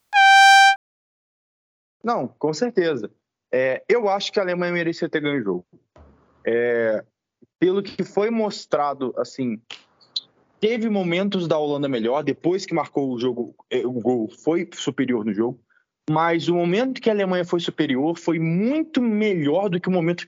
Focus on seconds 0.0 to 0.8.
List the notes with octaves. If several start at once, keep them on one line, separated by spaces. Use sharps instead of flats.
G5